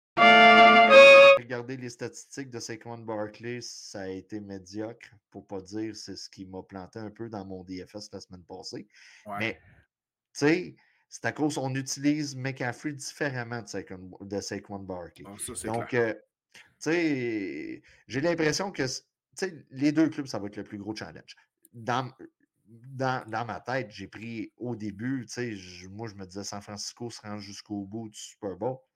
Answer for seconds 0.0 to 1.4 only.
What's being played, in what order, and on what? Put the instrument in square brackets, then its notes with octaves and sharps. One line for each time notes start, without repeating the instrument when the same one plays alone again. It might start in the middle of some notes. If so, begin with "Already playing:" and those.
[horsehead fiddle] A3 F5 [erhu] D5
[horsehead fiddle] C#5 [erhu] D#6